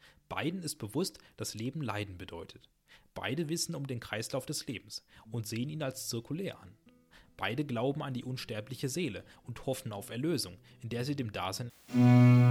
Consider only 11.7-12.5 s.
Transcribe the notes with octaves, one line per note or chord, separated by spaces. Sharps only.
B2 B3